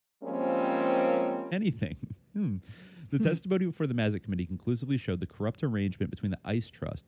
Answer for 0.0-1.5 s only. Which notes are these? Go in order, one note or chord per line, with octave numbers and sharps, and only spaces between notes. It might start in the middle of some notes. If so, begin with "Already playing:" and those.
F3 G3 G#3 A#3 C4 C#4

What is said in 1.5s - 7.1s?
anything. Hmm. The testimony before the Mazet Committee conclusively showed the corrupt arrangement between the Ice Trust